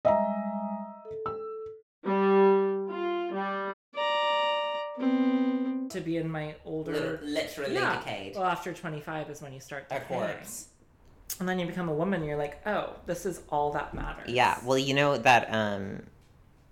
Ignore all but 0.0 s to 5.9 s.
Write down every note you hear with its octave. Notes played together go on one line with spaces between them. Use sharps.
G3 G#3 D#5 E5 G#5 A#5
A4
E6
G3
F4
G3
D5 A#5
B3 C4